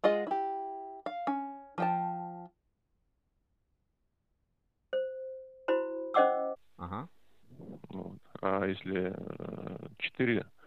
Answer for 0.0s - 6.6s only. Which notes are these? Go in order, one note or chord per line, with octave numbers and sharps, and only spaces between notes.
G#3 F4 G#4 D#5 F#5
E4 G4
F5
C#4
F3 G5 A5
C5
E4 F#4 C5 B5
C#4 C5 D#5 F#5 D6 E6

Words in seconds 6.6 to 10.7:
Ага. вот. а если э, 4